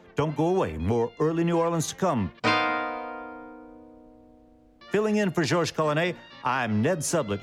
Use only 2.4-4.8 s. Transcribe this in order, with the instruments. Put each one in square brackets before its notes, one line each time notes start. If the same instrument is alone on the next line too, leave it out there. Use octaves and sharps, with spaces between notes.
[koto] B3 D#4 A#4 C5 F5